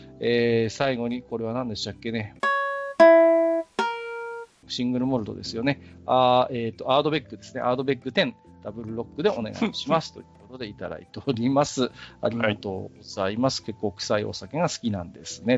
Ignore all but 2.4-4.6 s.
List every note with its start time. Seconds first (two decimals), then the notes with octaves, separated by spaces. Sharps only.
2.43 C#5
3.00 E4
3.79 A#4